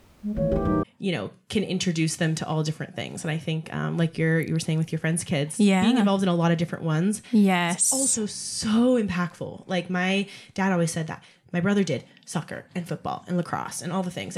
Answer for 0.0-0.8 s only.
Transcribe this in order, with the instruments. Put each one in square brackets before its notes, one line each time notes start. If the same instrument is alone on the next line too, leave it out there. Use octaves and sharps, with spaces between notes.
[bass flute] G#3
[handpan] D#3 E3 A3 [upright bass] A#3 [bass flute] C#5
[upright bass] A#3 D4 [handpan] G4
[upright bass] F#3 [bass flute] D#4